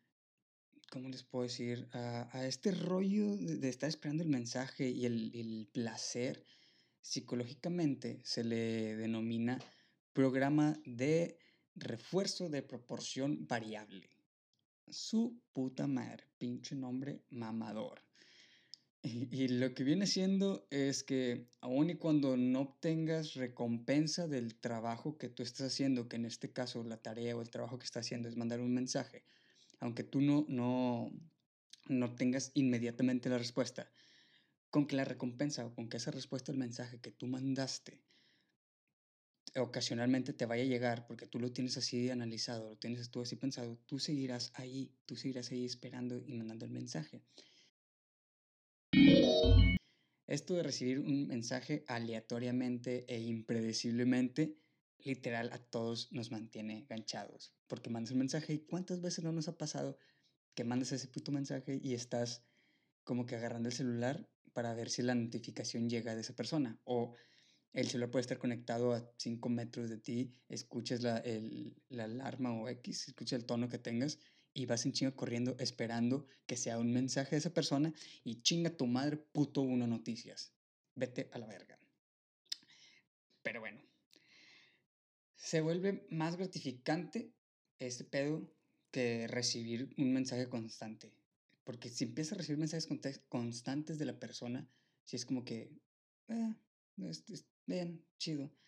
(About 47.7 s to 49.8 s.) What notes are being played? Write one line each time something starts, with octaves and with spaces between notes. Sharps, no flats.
D#3 F#3 G3 B3 C#4 D#4
B3 D4 E4 A#4 C5 C#5
F#4 A#4 D#5 E5 F#5
A1 F#2 C4
F#3